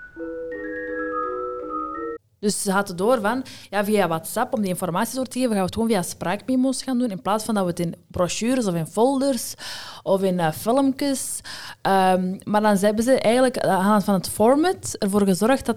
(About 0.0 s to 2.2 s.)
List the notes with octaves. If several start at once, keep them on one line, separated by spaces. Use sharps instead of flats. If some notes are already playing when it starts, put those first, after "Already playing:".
Already playing: F#6
E4 B4
D#4 G#4 B4 A#6
G#6
A#6
D#4 G#4 B4 G#6
E6
D#6
F#4 B4 E6
D#4 G#4 C#5 E6
D#6
E6
E4 A#4 C#5 A#6